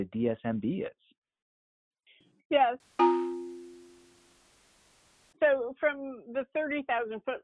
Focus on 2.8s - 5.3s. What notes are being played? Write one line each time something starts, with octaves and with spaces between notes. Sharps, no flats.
C4 F4 G#5 A#5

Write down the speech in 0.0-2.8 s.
a DSMB is? Yeah,